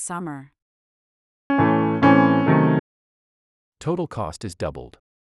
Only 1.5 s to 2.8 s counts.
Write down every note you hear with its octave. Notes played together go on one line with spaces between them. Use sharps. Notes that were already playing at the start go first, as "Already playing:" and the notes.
Already playing: C#4
A2 E3 A3
A2 E3 A3 C4 C#4
C3 D#3 F#3 A3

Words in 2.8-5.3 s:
Total cost is doubled.